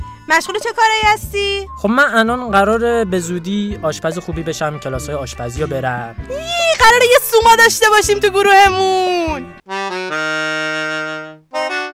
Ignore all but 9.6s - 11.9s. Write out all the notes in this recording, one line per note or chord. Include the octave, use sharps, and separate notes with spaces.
G3
F#3
D#3
C4 D#4
D4 F#4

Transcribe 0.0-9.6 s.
مشغول چه کاری هستی؟ خب من الان قراره به زودی آشپز خوبی بشم کلاس های آشپزی رو برم. ای، قراره یه سوما داشته باشیم تو گروهمون.